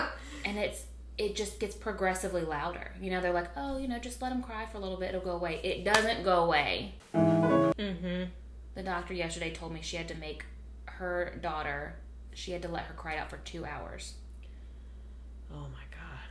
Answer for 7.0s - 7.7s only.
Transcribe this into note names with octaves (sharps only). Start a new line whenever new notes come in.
G#2 E3
B4
C#3 E3 C#5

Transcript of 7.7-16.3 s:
mm-hmm. The doctor yesterday told me she had to make her daughter. She had to let her cry out for two hours. Oh my.